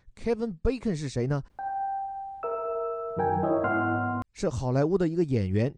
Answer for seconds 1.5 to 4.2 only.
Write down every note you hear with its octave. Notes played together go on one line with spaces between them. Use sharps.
G5
A#4 E5 E6
F#2 D#3 F#3 A#4 G5 G#5
E4 C#5 D#5 E5
G#2 B3 F#5 C6 F6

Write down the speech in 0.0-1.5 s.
Kevin Bacon 是谁呢？